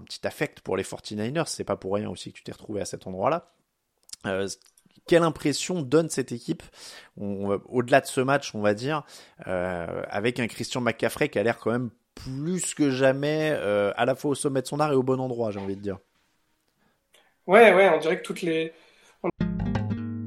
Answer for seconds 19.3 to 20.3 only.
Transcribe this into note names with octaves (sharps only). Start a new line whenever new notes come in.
G#1 F3 G#3
G#1
G3 A#3
G#2
G3 A#3
G#2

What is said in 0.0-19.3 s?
petit affect pour les 49ers, c'est pas pour rien aussi que tu t'es retrouvé à cet endroit-là. quelle impression donne cette équipe, au-delà de ce match, on va dire, avec un Christian McCaffrey qui a l'air quand même plus que jamais à la fois au sommet de son art et au bon endroit, j'ai envie de dire? Ouais, ouais, on dirait que toutes les, on